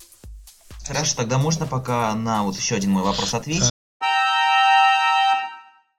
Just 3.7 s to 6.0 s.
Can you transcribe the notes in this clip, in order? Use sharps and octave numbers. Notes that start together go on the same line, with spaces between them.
G5 A#5 E6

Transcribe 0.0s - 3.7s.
Хорошо, тогда можно пока на вот еще один мой вопрос ответить.